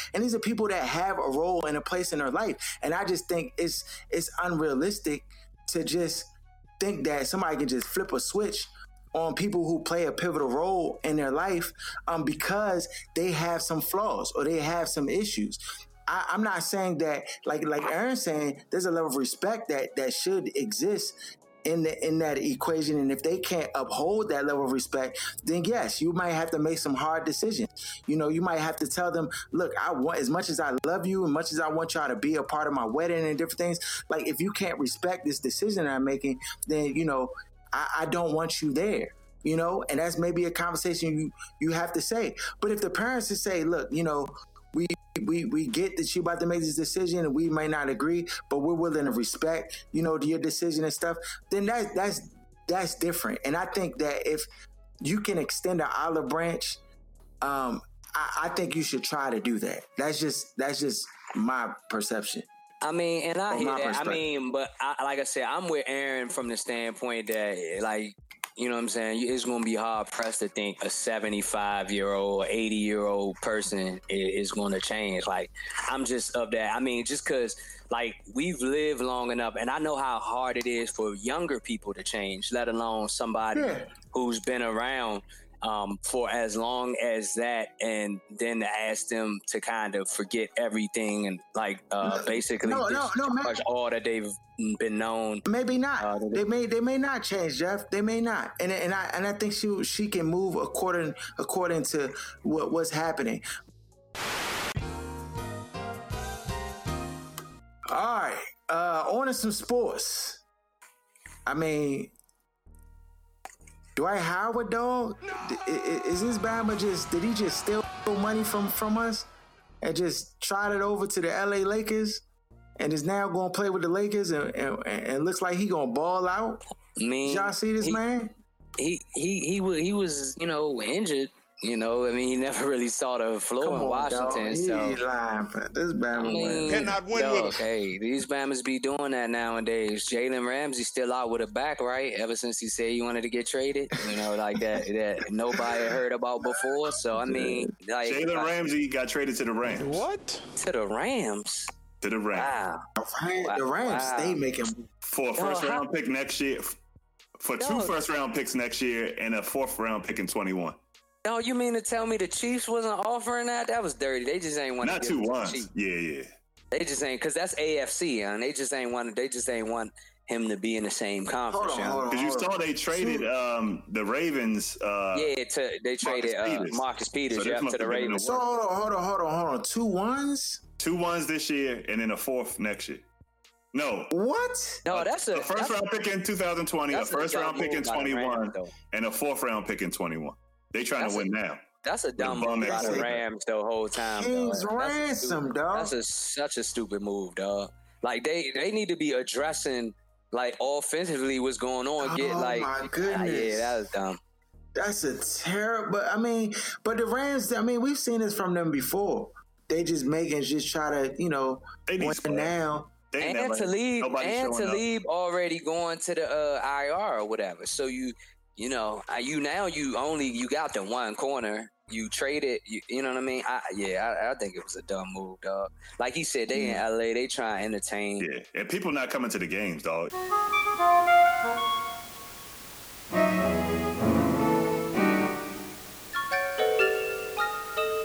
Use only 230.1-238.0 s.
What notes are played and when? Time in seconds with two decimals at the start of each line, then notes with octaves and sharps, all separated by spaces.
230.12 F#4
230.31 G#4
230.52 D6
230.66 G#4
230.78 F4
231.06 F5
231.25 F#5
231.44 A#3
231.57 C#6
233.10 F3 F#3 D#4 C#5 D#5 E5
233.40 E2 G#4
233.97 F2 A#2 C#3 E3 F3 A3
234.37 E3 A4
234.94 D3 G3 D#4 F#4 G4
236.13 C#6 F6 A6
236.31 C#5 F#5 G6 A6 D7
236.58 A4 B4 C5 D#5 F#5
236.79 G4 F6 A6 F7
237.37 G#5 D#6 F6 A#6
237.77 A4 D#5 D#6 E7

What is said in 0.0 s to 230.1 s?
And these are people that have a role and a place in their life. And I just think it's it's unrealistic to just think that somebody can just flip a switch on people who play a pivotal role in their life um, because they have some flaws or they have some issues. I, I'm not saying that like like Aaron's saying there's a level of respect that that should exist in the in that equation and if they can't uphold that level of respect then yes you might have to make some hard decisions. You know you might have to tell them look i want as much as i love you and much as i want y'all to be a part of my wedding and different things like if you can't respect this decision i'm making then you know i, I don't want you there you know? And that's maybe a conversation you you have to say. But if the parents to say look you know we we we get that you about to make this decision and we may not agree, but we're willing to respect, you know, your decision and stuff, then that that's that's different. And I think that if you can extend an olive branch, um, I, I think you should try to do that. That's just that's just my perception. I mean, and I hear that. I mean, but I, like I said, I'm with Aaron from the standpoint that, like, you know what I'm saying? It's going to be hard pressed to think a 75 year old, 80 year old person i- is going to change. Like, I'm just of that. I mean, just because, like, we've lived long enough, and I know how hard it is for younger people to change, let alone somebody Yeah. who's been around um, for as long as that, and then to ask them to kind of forget everything and like uh, basically no, no, no, man. all that they've been known. Maybe not. Uh, they- they may they may not change, Jeff. They may not, and and I and I think she she can move according according to what what's happening. All right, uh, on to some sports. I mean, Dwight Howard, dog. i- Is this Bama just did he just steal money from from us and just trot it over to the LA Lakers? And is now going to play with the Lakers, and, and, and looks like he gonna ball out. I mean, Did y'all see this he, man? He he he was he was you know injured. You know, I mean, he never really saw the floor in Washington. dog. so He lying, but this I Bama mean. Cannot win dog, with him. Hey, these Bammers be doing that nowadays. Jalen Ramsey still out with a back, right? Ever since he said he wanted to get traded, you know, like that that nobody heard about before. So I mean, like Jalen Ramsey got traded to the Rams. What? to the Rams. To the Rams Wow. Rams- the Rams Wow. stay making. for a first how- round pick next year. For two Dog. first round picks next year and a fourth round pick in 21. No, you mean to tell me the Chiefs wasn't offering that? That was dirty. They just ain't want Not to two give it to the ones. Chiefs. Yeah, yeah. They just ain't because that's AFC, and they just ain't want. They just ain't want him to be in the same conference. Hold on, young. hold on. Because you saw they traded um, the Ravens. Uh, Yeah, to, they traded uh, Peters. Marcus Peters, So this yep, must to the have been in the Ravens. So hold on, hold on, hold on, hold on. Two ones? Two ones this year and then a fourth next year. No. What? No, that's a A first that's, round pick in 2020, a first round pick in move by the 21, and a fourth round pick in 21. They trying That's to a- win now. That's a dumb move by the. Rams the whole time. King's dog. That's ransom, stupid- dog. That's a such a stupid move, dog. Like they they need to be addressing like offensively what's going on. Get Oh, like my Ah, goodness. yeah, that was dumb. That's a terrible. But I mean, but the Rams. I mean, we've seen this from them before. They just making just try to, you know, They need win squad. now. They and never- Talib and showing up. Already going to the uh, IR or whatever. So you you know you now you only you got the one corner. You traded, you, you know what I mean? I, yeah, I, I think it was a dumb move, dog. Like he said, they in LA, they try and entertain. Yeah, and people not coming to the games, dog.